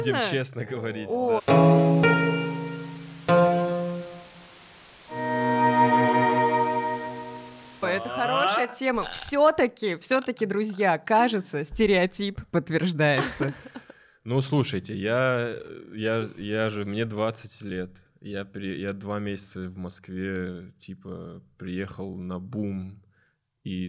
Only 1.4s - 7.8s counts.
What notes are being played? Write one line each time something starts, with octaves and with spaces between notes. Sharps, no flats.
C#3 E3
A#4
F3
B2 D#4 A#4